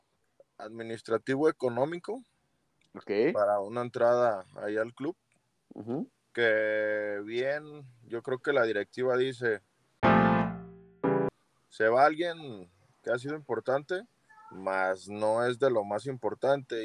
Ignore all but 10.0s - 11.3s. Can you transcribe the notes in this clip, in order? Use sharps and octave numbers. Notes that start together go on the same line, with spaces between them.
C2 A#2 F3 A3
C#3 E3 G3